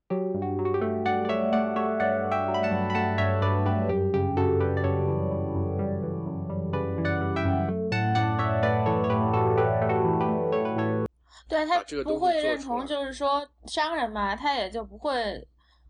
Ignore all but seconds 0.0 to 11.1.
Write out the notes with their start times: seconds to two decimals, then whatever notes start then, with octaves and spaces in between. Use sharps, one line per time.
0.10 F#3 G4
0.34 G2
0.42 F#4
0.59 F#3
0.65 F#4
0.74 G4
0.81 A3
1.06 G2 D5 F#5
1.25 D5
1.29 A3 C#5 E5
1.53 A3 D5 F#5
1.76 A3 C#5 E5
2.00 G2 D5 F#5
2.24 G2
2.31 E5 G5
2.48 F#3
2.54 B5
2.63 F#5 A5
2.71 G2
2.90 B5
2.95 A3 F#5 A5
3.18 G2 C#5 E5
3.42 G2 B4 D5
3.65 G2 G4 B4
3.89 F#2 G4
4.14 C#3 G4
4.37 C#3 F#4 A4
4.60 G3 G4 B4
4.77 D5
4.84 F#2 A4 C#5
5.08 E3
5.31 E3
5.55 F#2
5.79 G3
6.03 E3
6.26 F#2
6.50 G3
6.73 C#3 B4 D5
6.98 E3
7.05 D5 F#5
7.21 G3
7.36 E5 G5
7.45 F#2
7.68 A3
7.92 A2 F#5 A5
8.15 A2 D5 F#5
8.39 A2 C#5 E5
8.63 A3 B4 D5
8.86 E3 A4 C#5
9.04 C#5
9.10 A2 G4 B4
9.33 A2 F#4 A4
9.57 A3 G4 B4
9.82 A3
9.89 F#4 A4
10.05 E3
10.21 G4 B4
10.29 A3
10.52 A3 C#5
10.65 B4
10.76 A2 A4 C#5